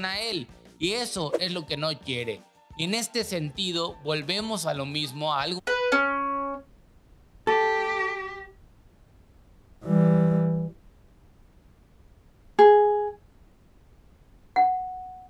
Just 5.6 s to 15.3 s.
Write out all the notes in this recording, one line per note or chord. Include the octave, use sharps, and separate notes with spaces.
B4
C#4
G4 A4
E3 G3
G#4
F#5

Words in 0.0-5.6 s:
a él. Y eso es lo que no quiere. En este sentido, volvemos a lo mismo, a algo